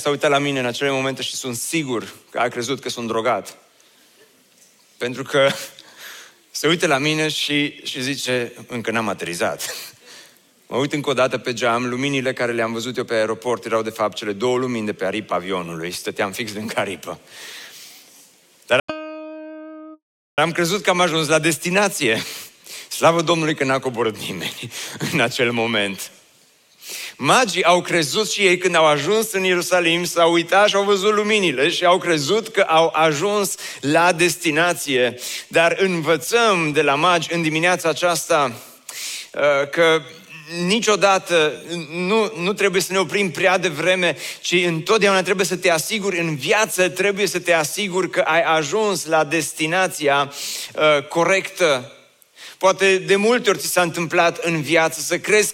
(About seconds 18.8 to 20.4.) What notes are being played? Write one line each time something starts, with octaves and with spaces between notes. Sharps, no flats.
D#4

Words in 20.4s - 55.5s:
am crezut că am ajuns la destinație. Slavă Domnului că n-a coborât nimeni în acel moment. Magii au crezut și ei când au ajuns în Ierusalim, s-au uitat și au văzut luminile și au crezut că au ajuns la destinație. Dar învățăm de la magi în dimineața aceasta uh, că niciodată nu, nu trebuie să ne oprim prea devreme, ci întotdeauna trebuie să te asiguri în viață, trebuie să te asiguri că ai ajuns la destinația uh, corectă. Poate de multe ori ți s-a întâmplat în viață să crezi